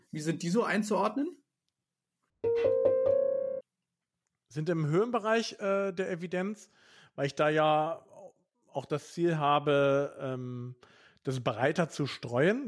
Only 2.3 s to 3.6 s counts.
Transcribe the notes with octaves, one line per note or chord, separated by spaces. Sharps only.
A#4
C5
C5
C#5